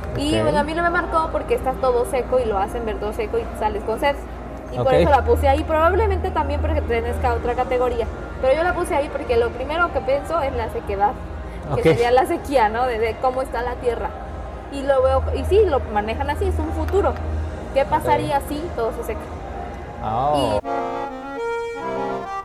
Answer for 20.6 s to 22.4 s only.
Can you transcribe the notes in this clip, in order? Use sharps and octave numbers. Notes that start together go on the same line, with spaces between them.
A#2 F3 A#3 C#4
C4
C#4
C4
C#4
A#4
C#4
C3 G3 A#3 E4
C#4
F4
G4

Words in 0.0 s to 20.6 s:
Y bueno, a mí no me marcó porque está todo seco y lo hacen ver todo seco y sales con sed. Y por eso la puse ahí, probablemente también porque pertenezca a otra categoría. Pero yo la puse ahí porque lo primero que pienso es la sequedad, que sería la sequía, ¿no? De, de cómo está la tierra. Y lo veo, y sí, lo manejan así, es un futuro. ¿Qué pasaría si todo se seca? Oh.